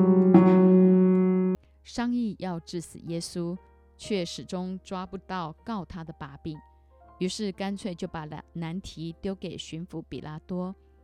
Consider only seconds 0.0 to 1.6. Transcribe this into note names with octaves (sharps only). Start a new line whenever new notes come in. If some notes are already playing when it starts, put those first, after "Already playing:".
Already playing: F#3 G3
F#3